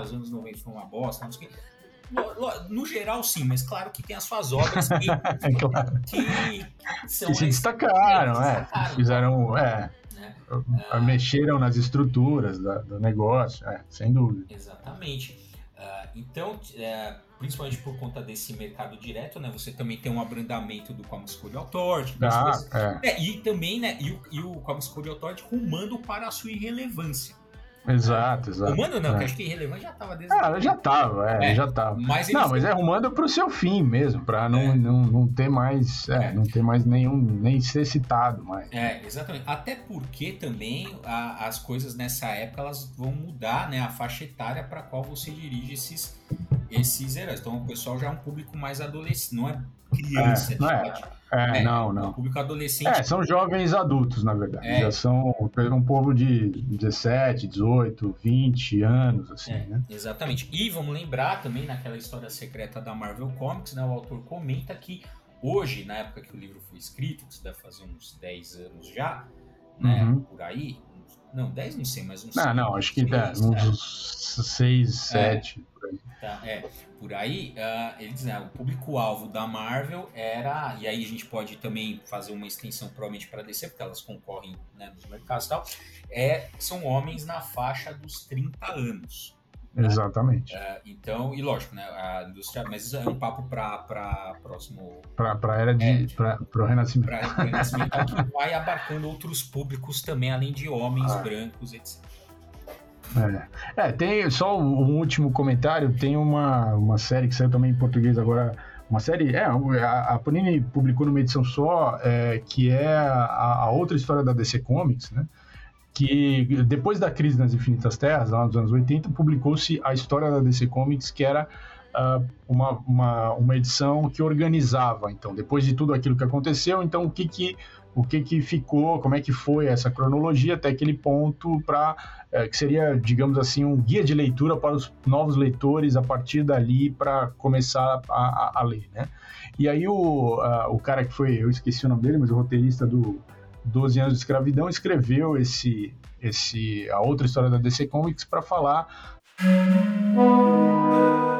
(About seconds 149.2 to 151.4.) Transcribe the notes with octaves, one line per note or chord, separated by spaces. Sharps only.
F#3
G#3
B3
D#3 B3 D#4
B4